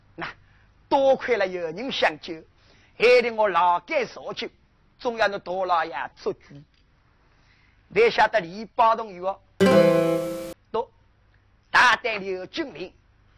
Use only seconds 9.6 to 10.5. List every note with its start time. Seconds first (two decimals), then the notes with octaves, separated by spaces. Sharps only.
9.61 G3
9.66 C4
9.71 E3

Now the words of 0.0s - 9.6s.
那多亏了有人相救，害得我老该受救，总要那多老爷做主。没晓得李八栋有